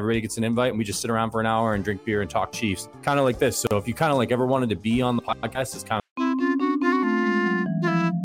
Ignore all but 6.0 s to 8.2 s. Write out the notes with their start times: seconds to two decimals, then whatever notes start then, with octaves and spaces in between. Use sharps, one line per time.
6.17 C4 E4
6.39 C#4 F4
6.59 D4 F#4
6.81 C4 F4
6.93 F#4
7.03 A3 F4
7.24 G#3
7.45 F#3
7.66 E3
7.82 F4
7.88 F3 E4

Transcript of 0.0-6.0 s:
everybody gets an invite, and we just sit around for an hour and drink beer and talk Chiefs, kind of like this. So if you kind of like ever wanted to be on the podcast, it's kind